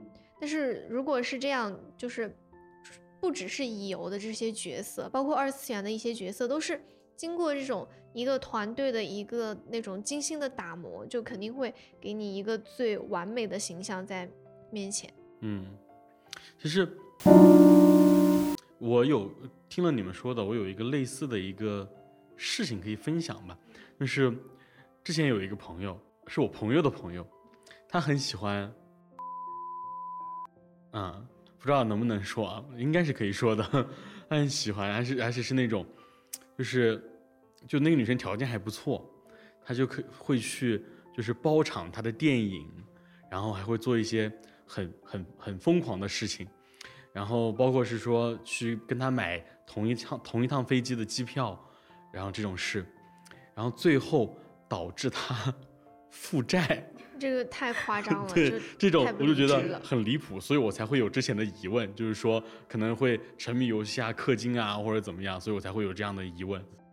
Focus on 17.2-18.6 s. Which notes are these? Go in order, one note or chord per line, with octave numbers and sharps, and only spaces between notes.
F#3 D4 D#4 F4